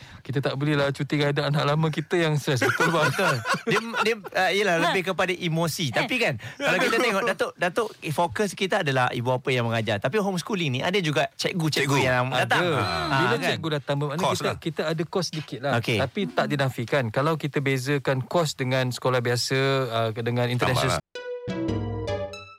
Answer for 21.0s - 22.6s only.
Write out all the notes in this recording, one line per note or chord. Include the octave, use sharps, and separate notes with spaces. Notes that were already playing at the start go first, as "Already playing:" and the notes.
B4
B2 F#3 E4
B1 G#2 A#3 B5
G2 G#4 D5
E6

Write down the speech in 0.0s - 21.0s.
Kita tak boleh lah Cuti ada anak lama kita yang stres Betul bang Betul. Dia dia uh, yalah lebih kepada emosi. Tapi kan kalau kita tengok Datuk Datuk eh, fokus kita adalah ibu bapa yang mengajar. Tapi homeschooling ni ada juga cikgu-cikgu Cikgu. yang datang. Ada. Ah, Bila kan? cikgu datang bermakna kita lah. kita ada kos sedikit lah. Okey. Tapi tak dinafikan kalau kita bezakan kos dengan sekolah biasa uh, dengan international Tambah lah.